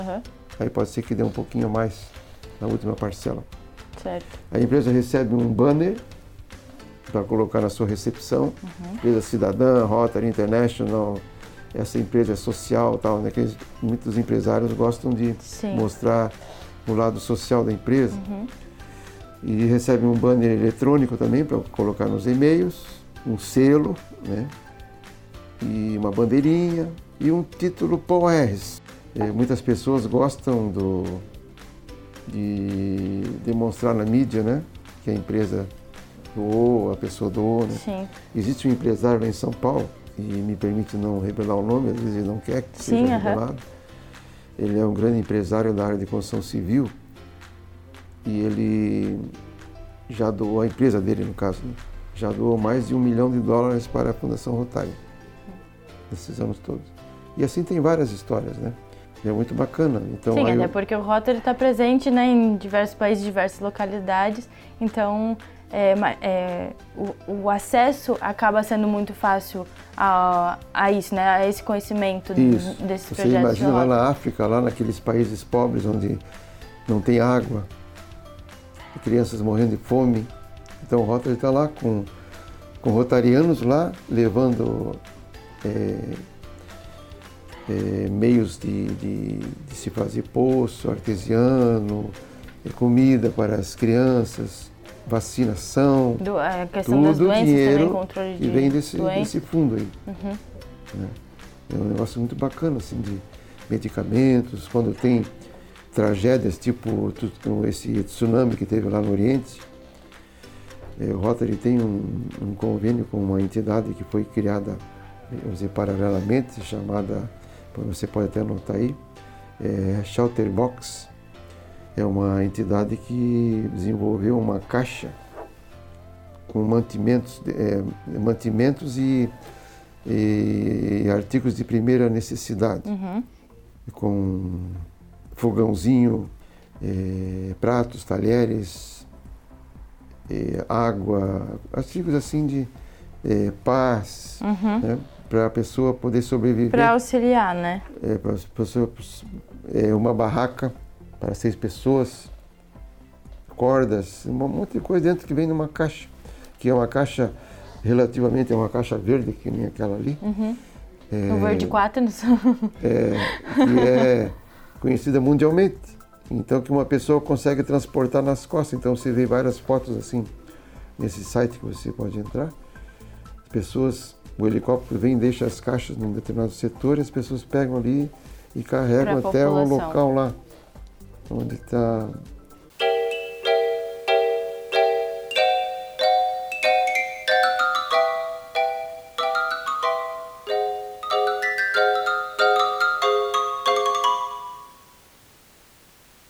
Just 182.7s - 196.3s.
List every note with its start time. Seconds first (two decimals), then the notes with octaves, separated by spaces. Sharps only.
182.80 G4 A#4 C#5 E5 G5 E7 F#7
183.11 E7 F#7
183.43 G4 A#4 C#5 E5 G5
184.08 G4 A#4 C#5 E5 G5
184.72 G4 A#4 C#5 E5 G5
185.31 F7
185.36 C5 D#5 F#5 D7 E7
185.99 C5 D#5 F#5
186.52 E7
186.63 C5 D#5 F#5 C#7 D#7
186.87 C#7
186.95 C7 D7
187.28 C5 D#5 F#5 G6 A6
187.43 E6 F#6
187.59 D#6 F6
187.75 D6 E6
187.91 B4 E5 G5 C#6 D#6
188.55 B4 E5 G5
189.18 B4 E5 G5 D6 E6
189.35 D#6 F6
189.51 E6 F#6
189.66 C#6 D#6
189.83 B4 E5 G5 C6 D6
190.47 G#4 C5 D#5 F#5
191.03 D#6
191.10 G#4 C5 D#5 F#5 D6 E6
191.27 E6 F#6
191.42 A6 B6
191.58 G6 A6
191.74 G#4 C5 D#5 F#5 F6 G6
191.95 E6
192.06 D#6 F6
192.39 G#4 C5 D#5 F#5 D#6 F6
192.56 D#6
192.59 D6 E6
192.81 D#6 F6
193.02 G#4 C5 F5 C#6 D#6
193.34 C#6 D#6
193.66 G#4 C5 F5 C#6
193.76 D6
193.86 C#6
193.95 D6
194.04 B5 C#6